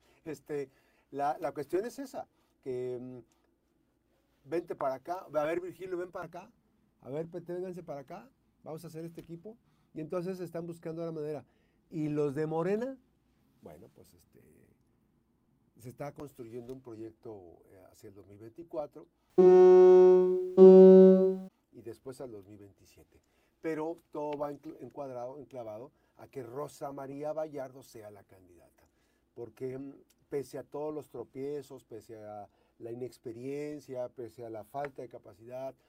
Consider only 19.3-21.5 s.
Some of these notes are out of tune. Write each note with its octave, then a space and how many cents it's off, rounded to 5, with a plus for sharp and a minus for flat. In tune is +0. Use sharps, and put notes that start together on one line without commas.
F#3 -15
F#3 +30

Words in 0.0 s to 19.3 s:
Este, la, la cuestión es esa, que mm, vente para acá, a ver Virgilio, ven para acá, a ver, vénganse para acá, vamos a hacer este equipo. Y entonces están buscando la manera. Y los de Morena, bueno, pues este, se está construyendo un proyecto eh, hacia el 2024